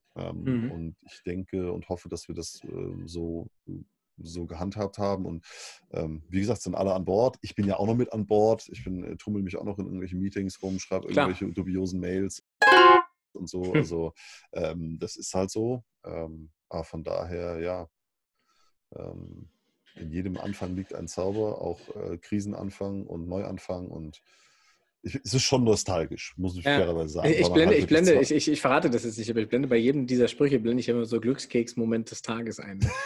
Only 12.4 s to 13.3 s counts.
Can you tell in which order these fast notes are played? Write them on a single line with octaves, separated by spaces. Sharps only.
G#5 C5 F#4 F4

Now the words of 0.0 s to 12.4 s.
Ähm, mhm. Und ich denke und hoffe, dass wir das äh, so, so gehandhabt haben. Und wie gesagt, sind alle an Bord. Ich bin ja auch noch mit an Bord. Ich bin, äh, tummel mich auch noch in irgendwelchen Meetings rum, schreibe irgendwelche dubiosen Mails